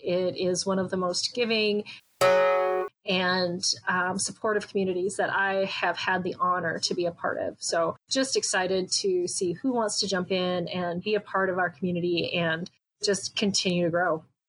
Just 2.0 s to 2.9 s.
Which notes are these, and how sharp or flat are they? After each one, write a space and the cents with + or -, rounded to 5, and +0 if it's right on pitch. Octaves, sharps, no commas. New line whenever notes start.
F#3 +0 G#4 +0